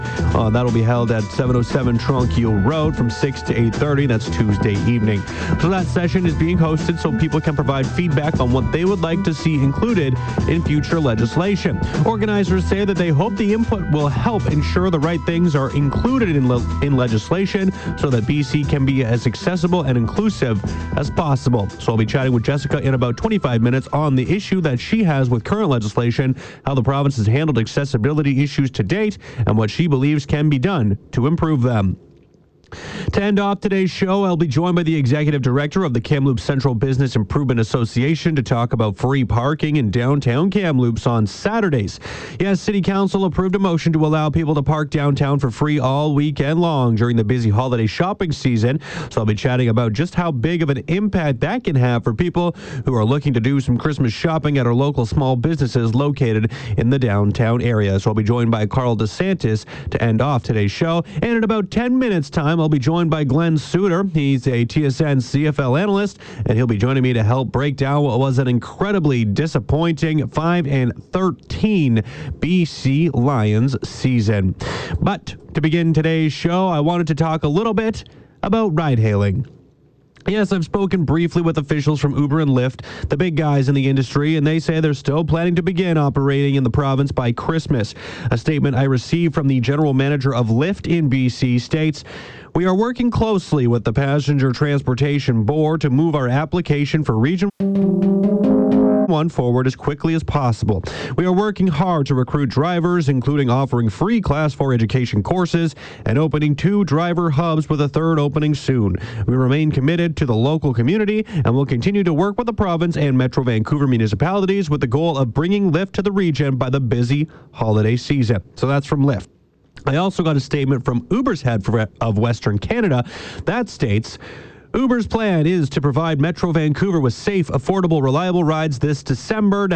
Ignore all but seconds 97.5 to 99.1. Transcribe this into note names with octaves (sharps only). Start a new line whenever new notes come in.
G3
G3
F3
G3
G#3
G#3 C4
G#3 C4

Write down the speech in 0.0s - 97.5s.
Uh, that'll be held at 707 Tranquille Road from 6 to 8.30. That's Tuesday evening. So that session is being hosted so people can provide feedback on what they would like to see included in future legislation. Organizers say that they hope the input will help ensure the right things are included in, le- in legislation so that BC can be as accessible and inclusive as possible. So I'll be chatting with Jessica in about 25 minutes on the issue that she has has with current legislation, how the province has handled accessibility issues to date, and what she believes can be done to improve them. To end off today's show, I'll be joined by the executive director of the Kamloops Central Business Improvement Association to talk about free parking in downtown Kamloops on Saturdays. Yes, City Council approved a motion to allow people to park downtown for free all weekend long during the busy holiday shopping season. So I'll be chatting about just how big of an impact that can have for people who are looking to do some Christmas shopping at our local small businesses located in the downtown area. So I'll be joined by Carl DeSantis to end off today's show. And in about 10 minutes' time, I'll be joined by Glen Suitor. He's a TSN CFL analyst, and he'll be joining me to help break down what was an incredibly disappointing 5 and 13 BC Lions season. But to begin today's show, I wanted to talk a little bit about ride hailing. Yes, I've spoken briefly with officials from Uber and Lyft, the big guys in the industry, and they say they're still planning to begin operating in the province by Christmas. A statement I received from the general manager of Lyft in BC states, we are working closely with the Passenger Transportation Board to move our application for Region